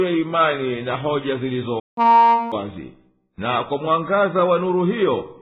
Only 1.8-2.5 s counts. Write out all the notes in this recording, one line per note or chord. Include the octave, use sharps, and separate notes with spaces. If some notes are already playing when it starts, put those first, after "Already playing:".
A#3